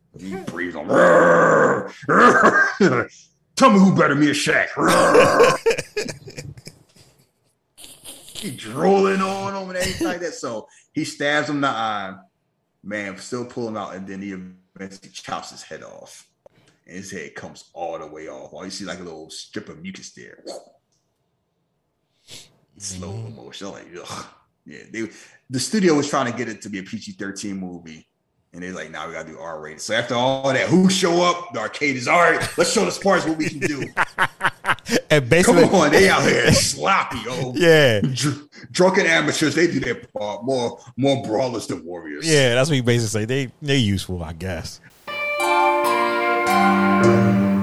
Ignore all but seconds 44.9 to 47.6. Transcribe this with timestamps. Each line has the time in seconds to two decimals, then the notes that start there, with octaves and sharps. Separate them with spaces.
45.08 D5
45.40 D4 F4 F5 G5 A5
45.84 A#3 B5 C6
46.47 G2 F#5 G5 C6
47.01 A#2 D5